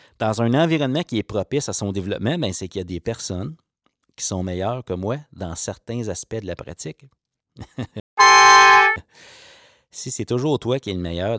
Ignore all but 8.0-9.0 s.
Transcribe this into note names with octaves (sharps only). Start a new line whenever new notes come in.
G4 A4 G5 G#5 C6